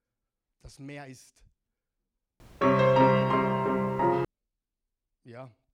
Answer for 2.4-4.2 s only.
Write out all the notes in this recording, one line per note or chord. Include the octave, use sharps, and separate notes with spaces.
C3 G3 C#5
C5
C3 G3 A#5
C3 G3 C6
C3 G3
C#3 F3 A#5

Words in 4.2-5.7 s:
ja